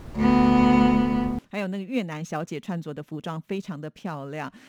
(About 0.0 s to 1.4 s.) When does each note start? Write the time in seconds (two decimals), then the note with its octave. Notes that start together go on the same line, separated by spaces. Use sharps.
0.17 D2 B3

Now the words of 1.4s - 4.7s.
还有那个越南小姐穿着的服装非常的漂亮